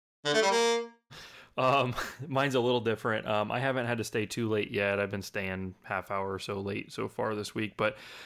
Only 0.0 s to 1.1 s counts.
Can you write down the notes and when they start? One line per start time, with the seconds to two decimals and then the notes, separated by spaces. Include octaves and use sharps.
0.25 D3
0.34 A3
0.42 G3
0.51 A#3